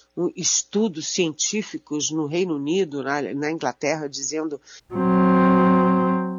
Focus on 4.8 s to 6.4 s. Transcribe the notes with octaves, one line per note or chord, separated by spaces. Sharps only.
F#3 C4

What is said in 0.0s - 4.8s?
um estudos científicos no Reino Unido, na, na Inglaterra, dizendo